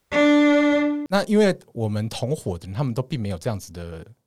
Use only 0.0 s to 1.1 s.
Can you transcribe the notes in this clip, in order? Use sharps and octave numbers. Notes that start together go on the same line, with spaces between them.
D4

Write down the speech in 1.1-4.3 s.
那因为我们同伙的人，他们都并没有这样子的